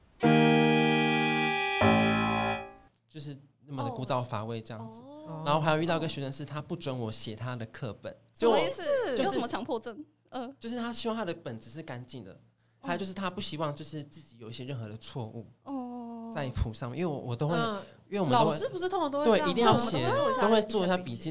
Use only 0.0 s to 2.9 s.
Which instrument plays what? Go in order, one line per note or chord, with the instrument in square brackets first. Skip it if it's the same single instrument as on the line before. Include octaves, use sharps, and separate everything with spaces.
[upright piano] D#3 A#3 [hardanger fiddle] G4 G#5
[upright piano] A1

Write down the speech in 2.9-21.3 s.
就是那么的枯燥乏味这样子。然后还有遇到一个学生是他不准我写他的课本，什么意思？有什么强迫症？嗯，就是他希望他的本子是干净的，还有就是他不希望就是自己有一些任何的错误。哦。在谱上面，因为我我都会，因为我们老师不是通常都会对一定要写，都会做一下笔记。